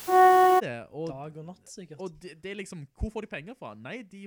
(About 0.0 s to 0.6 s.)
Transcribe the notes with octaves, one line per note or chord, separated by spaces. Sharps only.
F#4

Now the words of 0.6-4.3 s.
det. Og, Dag og natt, sikkert. og det, det er liksom Hvor får de penger fra? Nei, de